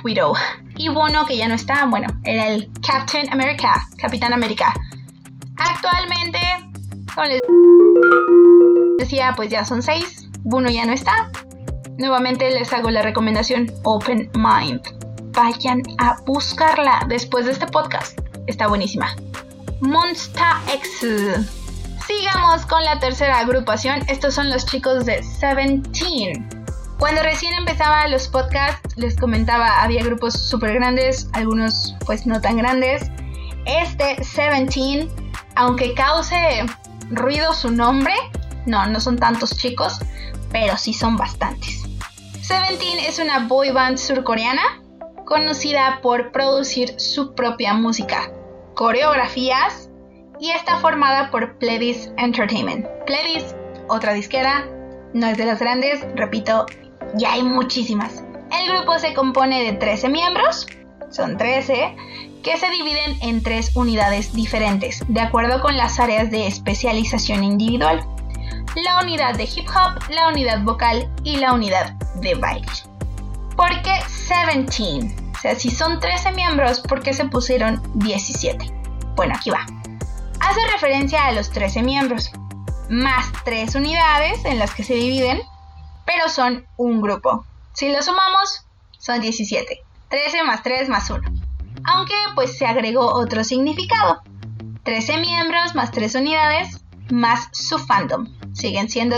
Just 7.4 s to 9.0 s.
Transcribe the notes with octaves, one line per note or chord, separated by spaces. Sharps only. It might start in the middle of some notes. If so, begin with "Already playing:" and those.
Already playing: B4
F4
F4
G#4
B4
F6
B4 D#6
F4
F4
B4
B4